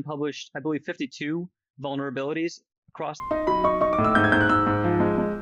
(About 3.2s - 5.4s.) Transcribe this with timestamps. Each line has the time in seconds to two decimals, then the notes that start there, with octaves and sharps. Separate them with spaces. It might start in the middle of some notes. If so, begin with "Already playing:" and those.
Already playing: C6
3.31 D#4
3.47 F#3 B5
3.64 D#4 C#6
3.81 D#4 C#6
3.93 D6
3.98 A2
4.04 E6
4.15 G#2 G6
4.24 G#6
4.32 G#2 G6
4.41 F#6
4.49 G#2 E6
4.66 G#2
4.84 F3
5.00 G#3
5.18 G#3